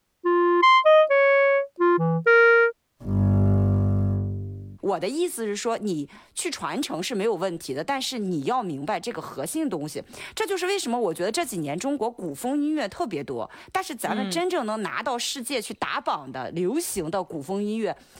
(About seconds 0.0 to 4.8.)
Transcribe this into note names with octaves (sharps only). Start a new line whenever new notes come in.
F4
C6
D#5
C#5
F4
E3
A#4
G1 G2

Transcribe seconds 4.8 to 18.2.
我的意思是说，你去传承是没有问题的，但是你要明白这个核心的东西。这就是为什么我觉得这几年中国古风音乐特别多，但是咱嗯们真正能拿到世界去打榜的流行的古风音乐。